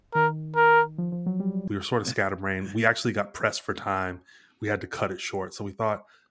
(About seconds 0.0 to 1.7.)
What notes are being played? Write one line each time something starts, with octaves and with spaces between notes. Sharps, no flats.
D#3 A#4
A#4
F3
F3
F#3
G3